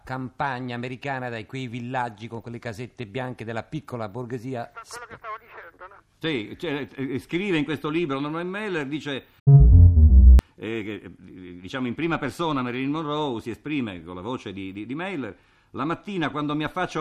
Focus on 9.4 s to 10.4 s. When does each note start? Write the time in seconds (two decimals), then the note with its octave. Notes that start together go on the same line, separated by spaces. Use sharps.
9.47 C#3
9.59 A1
9.72 F2
9.96 D#2
10.09 C2
10.25 C2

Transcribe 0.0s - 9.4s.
campagna americana, da quei villaggi con quelle casette bianche della piccola borghesia. quello che stavo dicendo, no? Sì, cioè, eh, scrive in questo libro Norman Mailer, dice,